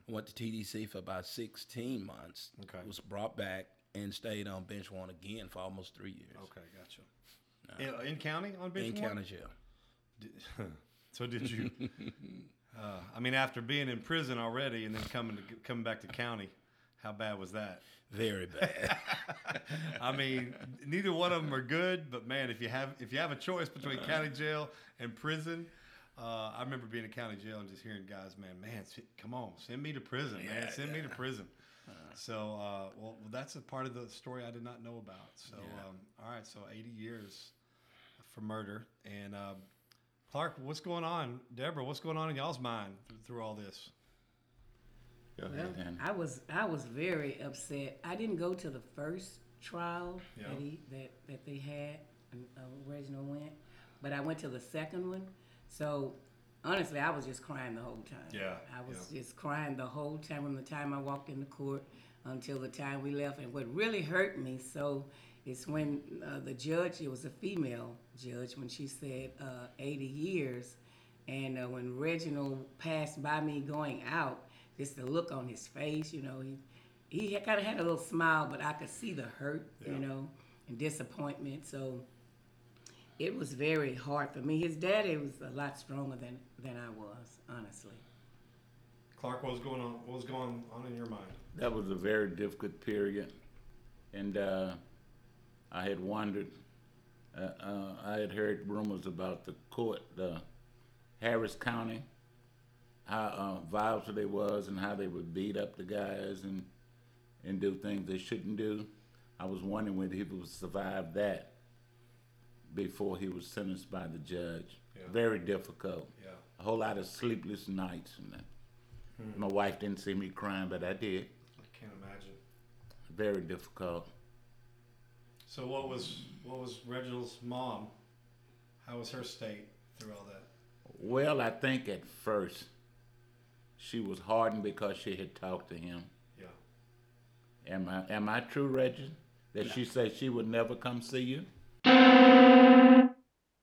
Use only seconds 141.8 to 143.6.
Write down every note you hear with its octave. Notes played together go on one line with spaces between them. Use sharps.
B3 C4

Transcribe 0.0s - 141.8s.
Went to TDC for about sixteen months. Okay. Was brought back and stayed on bench warrant again for almost three years. Okay, gotcha. In, in county on bench In one? county jail. So did you? uh, I mean, after being in prison already and then coming to coming back to county, how bad was that? Very bad. I mean, neither one of them are good, but man, if you have if you have a choice between county jail and prison, uh, I remember being in county jail and just hearing guys, man, man, come on, send me to prison, man, send me to prison. So, uh, well, that's a part of the story I did not know about. So, Yeah. um, all right, so 80 years for murder, and um, Clark, what's going on? Deborah, what's going on in y'all's mind through all this? Go Well, ahead. I was I was very upset. I didn't go to the first trial Yeah. that he that that they had. and, Uh, Reginald went, but I went to the second one. So honestly, I was just crying the whole time. Yeah, I was yeah. just crying the whole time from the time I walked in the court until the time we left. And what really hurt me so is when uh, the judge, it was a female judge, when she said uh, 80 years. And uh, when Reginald passed by me going out, just the look on his face, you know, he he kind of had a little smile, but I could see the hurt, Yeah. you know, and disappointment. So it was very hard for me. His daddy was a lot stronger than than I was, honestly. Clark, what was going on? What was going on in your mind? That was a very difficult period, and uh, I had wondered. Uh, uh, I had heard rumors about the court, uh, Harris County, how uh, violent they was, and how they would beat up the guys and and do things they shouldn't do. I was wondering whether he would survive that before he was sentenced by the judge. Yeah. Very difficult. Yeah. A whole lot of sleepless nights and that. My wife didn't see me crying, but I did. I can't imagine. Very difficult. So what was what was Reginald's mom? How was her state through all that? Well, I think at first she was hardened because she had talked to him. Yeah. Am I am I true, Reggie? That she said she would never come see you,